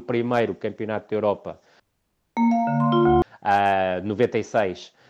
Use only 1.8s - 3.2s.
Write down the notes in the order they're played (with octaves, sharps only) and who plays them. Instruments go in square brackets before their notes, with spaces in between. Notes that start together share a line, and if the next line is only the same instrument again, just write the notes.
[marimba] A#3
F5
D3
C6
F4
D2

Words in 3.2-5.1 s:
uh, 96,